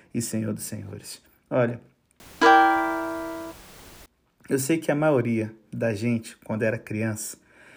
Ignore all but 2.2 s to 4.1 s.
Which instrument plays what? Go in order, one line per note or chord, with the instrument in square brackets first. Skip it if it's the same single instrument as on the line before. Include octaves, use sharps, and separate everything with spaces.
[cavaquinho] E4 A#4 D5 G5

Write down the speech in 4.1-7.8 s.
eu sei que a maioria da gente, quando era criança,